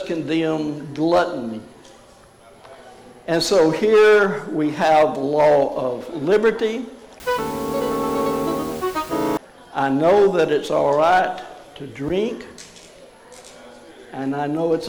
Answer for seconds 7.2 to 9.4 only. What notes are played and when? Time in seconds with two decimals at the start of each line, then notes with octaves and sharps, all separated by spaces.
7.27 B4
7.37 D#2 D#3 A3 C#4 A4
7.72 C#5
7.80 B4
7.90 A4
8.01 A4
8.13 C#5
8.24 C#5
8.45 E4
8.55 D#4
8.66 E4
8.82 F#4
8.96 D#4
9.10 C#3 E3 A3 D#4 E4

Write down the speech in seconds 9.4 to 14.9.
I know that it's all right to drink, and I know it's